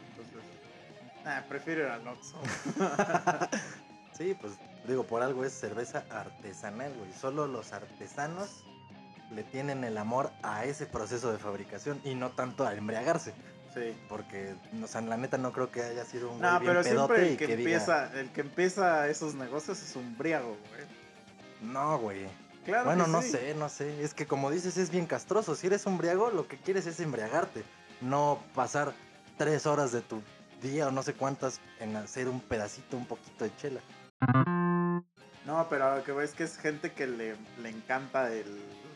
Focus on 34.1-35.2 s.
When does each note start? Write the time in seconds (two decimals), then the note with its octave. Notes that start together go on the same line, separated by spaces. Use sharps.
34.22 C3
34.28 B2
34.34 C3
34.40 E3
34.46 F3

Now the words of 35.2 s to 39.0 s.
No, pero lo que ves que es gente que le, le encanta el,